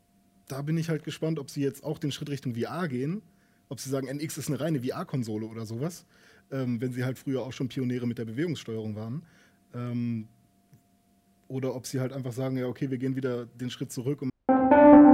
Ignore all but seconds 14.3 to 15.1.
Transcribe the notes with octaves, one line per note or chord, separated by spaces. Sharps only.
C4
D4
C4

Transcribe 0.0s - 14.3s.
da bin ich halt gespannt, ob sie jetzt auch den Schritt Richtung VR gehen, ob sie sagen, NX ist eine reine VR-Konsole oder sowas, ähm, wenn sie halt früher auch schon Pioniere mit der Bewegungssteuerung waren. Ähm, oder ob sie halt einfach sagen, ja, okay, wir gehen wieder den Schritt zurück und